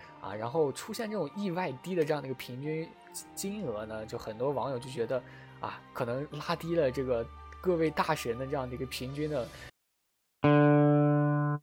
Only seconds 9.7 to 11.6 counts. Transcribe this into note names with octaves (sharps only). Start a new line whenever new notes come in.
D3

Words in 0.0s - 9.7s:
啊，然后出现这种意外低的这样的一个平均金额呢，就很多网友就觉得啊，可能拉低了这个各位大神的这样的一个平均的